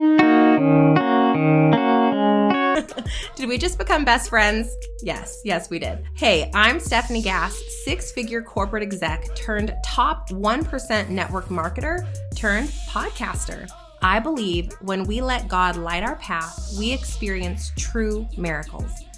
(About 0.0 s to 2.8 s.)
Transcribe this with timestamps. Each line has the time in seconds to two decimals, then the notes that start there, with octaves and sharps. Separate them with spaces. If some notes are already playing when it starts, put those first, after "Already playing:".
Already playing: D#4
0.19 A#3 F#4
0.57 D#3 C#4
0.96 A#3 C#4 F#4
1.35 D#3
1.73 A#3 F#4
2.12 G#3
2.50 F#4 C#5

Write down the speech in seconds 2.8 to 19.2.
did we just become best friends? Yes, yes, we did. Hey, I'm Stefanie Gass, six figure corporate exec turned top 1% network marketer turned podcaster. I believe when we let God light our path, we experience true miracles.